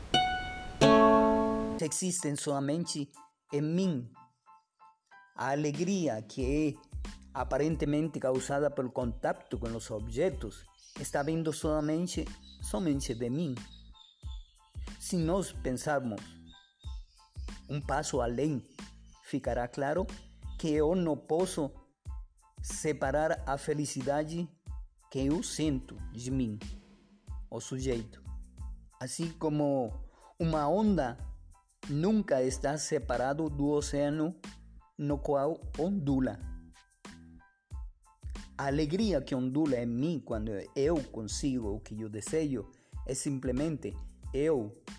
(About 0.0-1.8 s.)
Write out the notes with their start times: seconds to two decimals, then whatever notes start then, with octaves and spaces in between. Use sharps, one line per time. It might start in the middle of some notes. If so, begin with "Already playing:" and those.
0.14 F#5
0.81 A3 C#4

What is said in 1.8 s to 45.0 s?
existem somente em mim, a alegria que é aparentemente causada pelo contato com os objetos está vindo somente, somente de mim. Se nós pensarmos um passo além, ficará claro que eu não posso separar a felicidade que eu sinto de mim, o sujeito. Assim como uma onda nunca está separado do oceano no qual ondula. A alegria que ondula em mim quando eu consigo o que eu desejo é simplesmente eu,